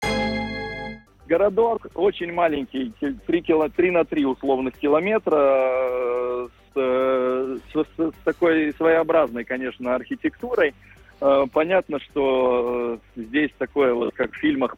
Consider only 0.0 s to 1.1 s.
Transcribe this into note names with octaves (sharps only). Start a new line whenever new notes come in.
G#1 C3 A3 G#5 G#6 C7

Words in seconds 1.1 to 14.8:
Городок очень маленький, 3, кило, 3 на 3 условных километра, э, с, с, с, с такой своеобразной, конечно, архитектурой. Э, понятно, что э, здесь такое вот, как в фильмах